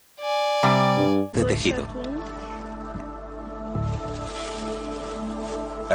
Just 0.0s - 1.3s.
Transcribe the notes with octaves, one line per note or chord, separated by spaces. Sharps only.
D5 G#5
C3 G3
G2